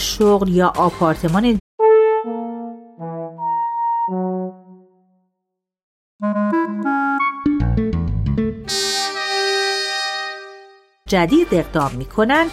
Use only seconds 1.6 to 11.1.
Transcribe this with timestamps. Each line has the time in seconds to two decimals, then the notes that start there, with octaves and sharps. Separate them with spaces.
1.81 A4
2.26 A#3
2.99 E3
3.40 A#5
4.09 F#3
6.22 G#3
6.34 G#3
6.53 E4
6.67 G#3
6.85 C#4
7.20 C#6
7.46 D4
7.60 A#1
7.77 A3
7.93 E2
8.07 G#1
8.26 C#2
8.38 A3
8.69 D#4 G4
9.17 D#5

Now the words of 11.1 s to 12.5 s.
جدید اقدام می‌کنن